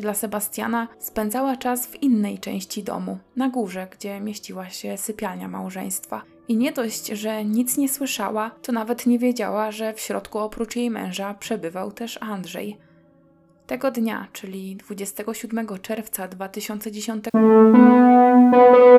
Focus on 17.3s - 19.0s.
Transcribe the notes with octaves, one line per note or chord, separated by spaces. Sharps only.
A3
B3
B3
B3